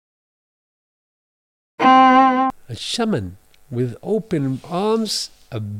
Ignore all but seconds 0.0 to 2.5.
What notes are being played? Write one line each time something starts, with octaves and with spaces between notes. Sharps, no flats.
C4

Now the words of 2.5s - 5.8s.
a shaman with open arms, a